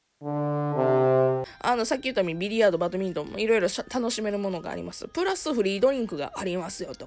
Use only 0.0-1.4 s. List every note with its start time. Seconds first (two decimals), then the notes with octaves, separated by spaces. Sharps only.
0.23 D3
0.76 C3